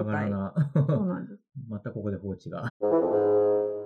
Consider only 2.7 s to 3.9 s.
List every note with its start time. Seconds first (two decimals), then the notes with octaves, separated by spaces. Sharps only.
2.82 G#2
2.91 E3
3.00 F2
3.10 G#2